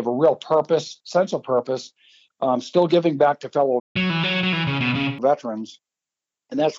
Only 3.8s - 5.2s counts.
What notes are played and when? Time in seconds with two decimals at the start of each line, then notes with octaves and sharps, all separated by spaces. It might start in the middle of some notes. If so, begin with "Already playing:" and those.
3.96 F#3
4.10 E3
4.23 F#3
4.43 F#3
4.53 E3
4.67 C#3
4.81 B2
4.95 C#3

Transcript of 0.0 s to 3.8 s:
have a real purpose, sense of purpose, um, still giving back to fellow